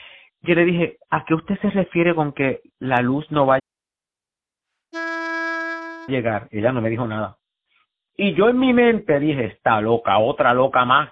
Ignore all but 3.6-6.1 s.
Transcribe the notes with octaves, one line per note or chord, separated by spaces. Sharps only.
E4